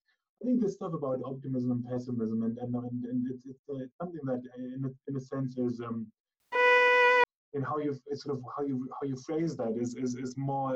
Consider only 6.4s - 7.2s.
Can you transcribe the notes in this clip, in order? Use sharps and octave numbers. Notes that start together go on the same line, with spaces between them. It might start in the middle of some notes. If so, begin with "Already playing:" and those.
B4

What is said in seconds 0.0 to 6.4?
I think this stuff about optimism and pessimism, and and, and, and it's, it's, uh, something that, in a, in a sense, is um,